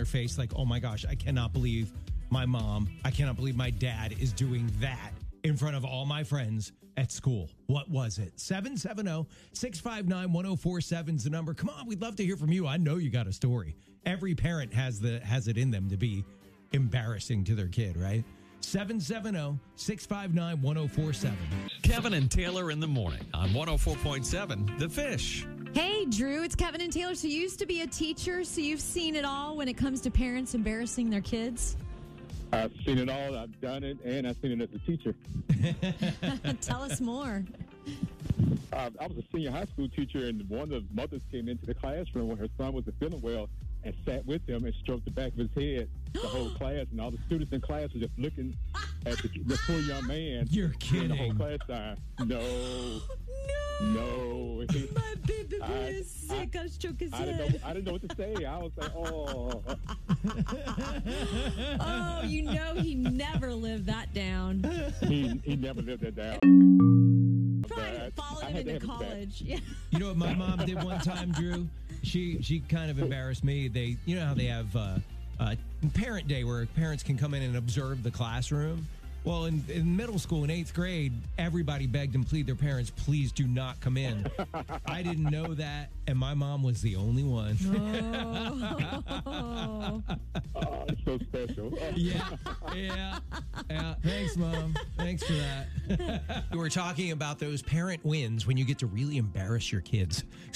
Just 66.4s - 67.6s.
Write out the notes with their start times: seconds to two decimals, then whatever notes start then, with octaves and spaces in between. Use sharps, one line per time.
66.43 F#3 C#4
66.61 F#3
66.80 A#2